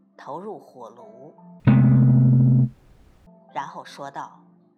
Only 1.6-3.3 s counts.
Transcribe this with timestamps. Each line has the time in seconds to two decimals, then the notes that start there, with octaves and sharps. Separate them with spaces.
1.67 C3 G#3 A3 B3